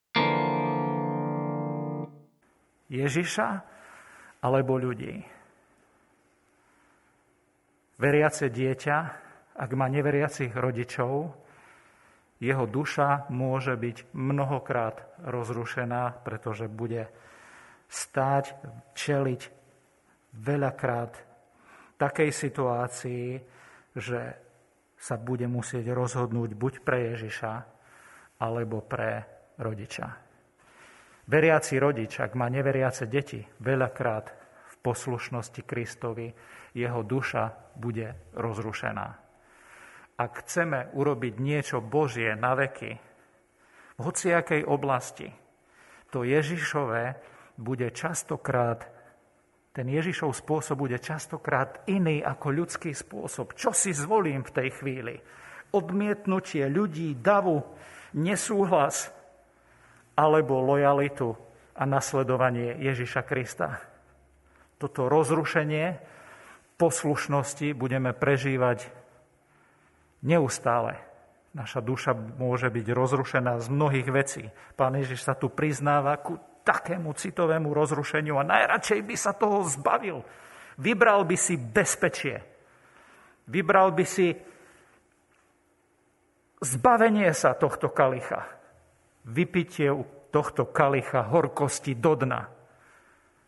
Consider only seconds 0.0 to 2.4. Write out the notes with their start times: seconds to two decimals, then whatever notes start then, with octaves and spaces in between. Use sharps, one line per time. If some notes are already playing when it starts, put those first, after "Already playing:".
0.16 D3 E3 F3 A#3